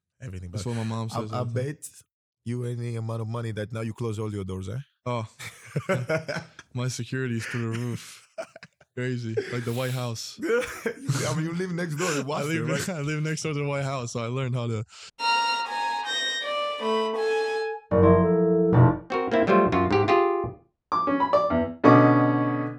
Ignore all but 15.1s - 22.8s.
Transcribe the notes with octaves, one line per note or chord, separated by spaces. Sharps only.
A#5 F6
G#5 A#5
G6 A#6
D5
A3 B5
A4 G#5
F#1 D5
F3 E4 A#5 C6
A4
F1 F2 B2 A5
C4 F#4 A#4
A#3 C4 E4
F#3 G3 A3 F4 C5
F#2 F4 F#4
G#2 G4
F4 G4 G#4
D6
C#4
B5
D5
E2
B2 D3 C#4 D#5 D6